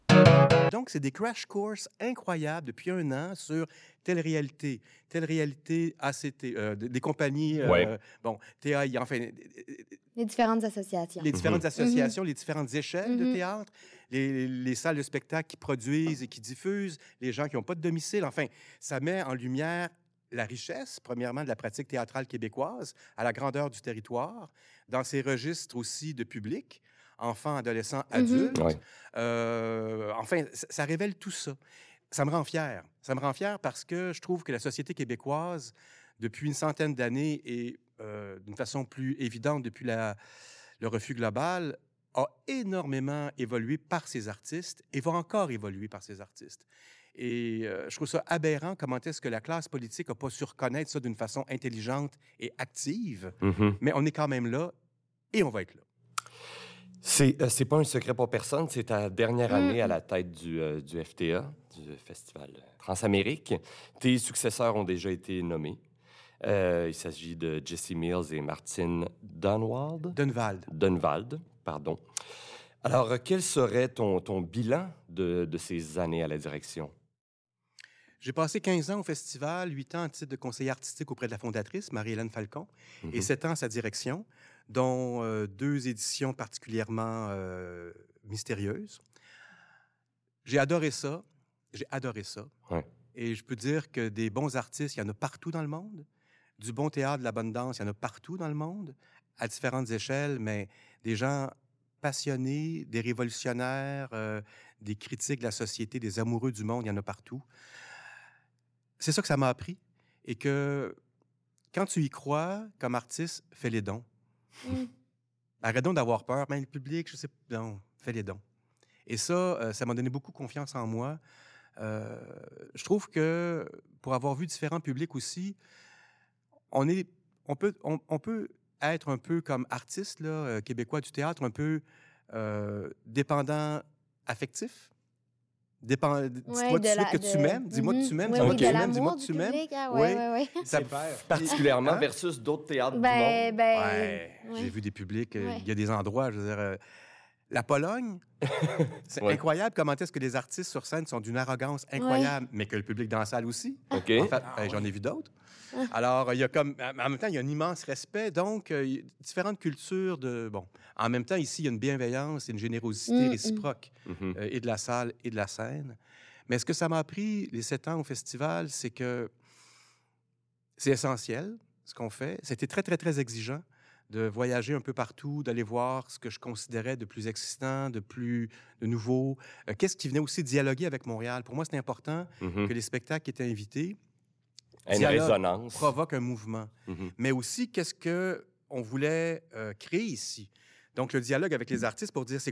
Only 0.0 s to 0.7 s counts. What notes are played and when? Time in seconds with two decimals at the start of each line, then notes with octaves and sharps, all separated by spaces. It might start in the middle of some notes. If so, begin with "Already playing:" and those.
0.09 D#3 F#3
0.25 C#3 E3
0.50 C#3 E3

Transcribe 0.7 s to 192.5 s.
Donc, c'est des crash courses incroyables depuis un an sur telle réalité, telle réalité ACT, euh, des des compagnies, euh, Ouais. bon, TAI, enfin, Les différentes associations. les différentes Mhm. associations, les différentes échelles de Mhm. théâtre, les, les salles de spectacle qui produisent et qui diffusent, les gens qui n'ont pas de domicile. Enfin, ça met en lumière la richesse, premièrement, de la pratique théâtrale québécoise, à la grandeur du territoire, dans ses registres aussi de public, enfants, adolescents, adultes. Ouais. Euh, enfin, ça, ça révèle tout ça. Ça me rend fier. Ça me rend fier parce que je trouve que la société québécoise, depuis une centaine d'années et euh, d'une façon plus évidente depuis la, le refus global, a énormément évolué par ses artistes et va encore évoluer par ses artistes. Et euh, je trouve ça aberrant comment est-ce que la classe politique n'a pas su reconnaître ça d'une façon intelligente et active, Mhm. mais on est quand même là et on va être là. C'est euh, c'est pas un secret pour personne, c'est ta dernière Mm. année à la tête du, euh, du FTA, du Festival Transamérique. Tes successeurs ont déjà été nommés. Euh, il s'agit de Jesse Mills et Martine Dunwald. Dunwald. Dunwald, pardon. Alors, quel serait ton, ton bilan de, de ces années à la direction? J'ai passé 15 ans au festival, 8 ans en titre de conseiller artistique auprès de la fondatrice, Marie-Hélène Falcon, et Mhm. 7 ans à sa direction, dont euh, deux éditions particulièrement euh, mystérieuses. J'ai adoré ça. J'ai adoré ça. Ouais. Et je peux dire que des bons artistes, il y en a partout dans le monde. Du bon théâtre, de la bonne danse, il y en a partout dans le monde, à différentes échelles, mais des gens passionnés, des révolutionnaires, euh, des critiques de la société, des amoureux du monde, il y en a partout. C'est ça que ça m'a appris. Et que quand tu y crois, comme artiste, fais les dons. Mm. Arrête donc d'avoir peur. Mais le public, je sais pas. Non, fais les dons. Et ça, euh, ça m'a donné beaucoup confiance en moi. Euh, je trouve que pour avoir vu différents publics aussi, on est, on peut, on, on peut être un peu comme artiste là, euh, québécois du théâtre, un peu euh, dépendant affectif? Dépend, dis-moi Ouais, tout de de suite la- que tu m'aimes. Dis-moi que tu m'aimes. Oui, Dis-moi oui, que de tu m'aimes. Dis-moi que tu m'aimes. ah, ouais, ouais. Ça. Particulièrement Hein? versus d'autres théâtres Ben, du ben, Ouais, ouais. j'ai vu des publics, euh, Ouais. il y a des endroits, je veux dire, euh, la Pologne, c'est Ouais. incroyable comment est-ce que les artistes sur scène sont d'une arrogance incroyable, mais que le public dans la salle aussi. En fait, ben, j'en ai vu d'autres. Alors, il y a comme, en même temps, il y a un immense respect. Donc, euh, il y a différentes cultures de, bon, en même temps, ici, il y a une bienveillance et une générosité Mm, mm. réciproque Mhm. euh, et de la salle et de la scène. Mais ce que ça m'a appris les sept ans au festival, c'est que c'est essentiel ce qu'on fait. C'était très, très, très exigeant de voyager un peu partout, d'aller voir ce que je considérais de plus excitant, de plus de nouveau. Euh, Qu'est-ce qui venait aussi dialoguer avec Montréal? Pour moi, c'était important Mhm. que les spectacles qui étaient invités Une résonance. provoquent un mouvement. Mhm. Mais aussi, qu'est-ce que on voulait euh, créer ici? Donc, le dialogue avec les artistes pour dire c'est